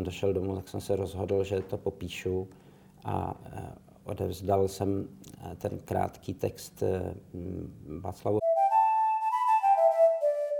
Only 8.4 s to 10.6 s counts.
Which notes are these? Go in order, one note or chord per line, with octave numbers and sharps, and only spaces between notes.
E5
G5
A5
A5
B5
A5
G5
E5
E5
D5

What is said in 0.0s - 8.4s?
došel domů, tak jsem se rozhodl, že to popíšu a odevzdal jsem eh, ten krátký text eh, Václavu